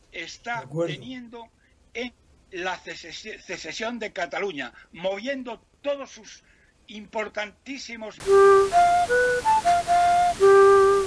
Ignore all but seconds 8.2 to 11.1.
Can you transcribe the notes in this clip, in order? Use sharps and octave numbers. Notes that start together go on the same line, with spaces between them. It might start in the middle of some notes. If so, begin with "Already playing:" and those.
G4
F5
B4
A5
F5
F5
G4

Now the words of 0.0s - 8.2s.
está teniendo en la secesión de Cataluña, moviendo todos sus importantísimos